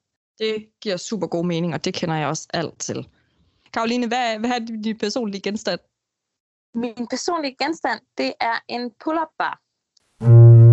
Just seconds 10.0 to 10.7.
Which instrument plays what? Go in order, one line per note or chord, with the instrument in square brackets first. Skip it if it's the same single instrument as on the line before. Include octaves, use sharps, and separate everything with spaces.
[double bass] A#2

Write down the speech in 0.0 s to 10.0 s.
Det giver super god mening, og det kender jeg også alt til. Karoline, hvad, hvad er din personlige genstand? Min personlige genstand, det er en pull-up bar.